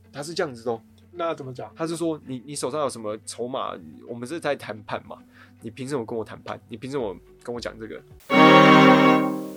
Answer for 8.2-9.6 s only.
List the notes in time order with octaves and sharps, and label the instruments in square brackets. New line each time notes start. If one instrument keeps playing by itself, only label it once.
[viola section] D#3 G3 C4 C#5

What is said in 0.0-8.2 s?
他是这样子的。那怎么讲？他是说，你你手上有什么筹码？我们是在谈判嘛？你凭什么跟我谈判？你凭什么跟我讲这个？